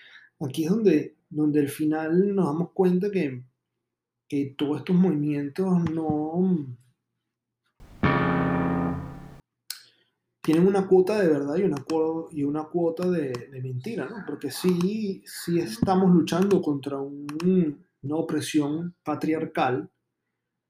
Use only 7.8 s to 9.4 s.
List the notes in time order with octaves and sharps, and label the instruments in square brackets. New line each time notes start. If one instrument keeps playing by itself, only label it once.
[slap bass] F2 C#3